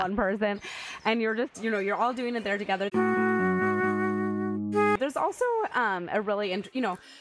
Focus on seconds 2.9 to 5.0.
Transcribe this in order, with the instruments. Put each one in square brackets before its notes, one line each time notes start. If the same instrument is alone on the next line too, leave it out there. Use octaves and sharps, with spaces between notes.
[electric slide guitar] A2 [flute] F#4
[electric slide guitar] A2
F#2
G#2
G#2
[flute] G#4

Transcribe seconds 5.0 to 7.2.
There's also um, a really, int- you know,